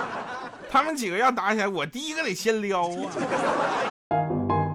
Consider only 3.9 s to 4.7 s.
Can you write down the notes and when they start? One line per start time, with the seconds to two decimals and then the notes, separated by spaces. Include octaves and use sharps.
4.11 D#3 F5 G#5
4.30 G1
4.50 D#3 G#5 C6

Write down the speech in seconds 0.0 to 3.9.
他们几个要打起来，我第一个得先撩啊！